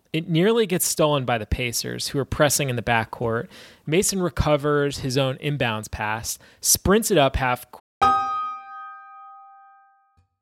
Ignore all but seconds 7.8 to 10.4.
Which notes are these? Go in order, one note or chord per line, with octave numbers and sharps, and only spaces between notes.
G5 D#6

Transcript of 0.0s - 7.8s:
It nearly gets stolen by the Pacers, who are pressing in the backcourt. Mason recovers his own inbounds pass, sprints it up half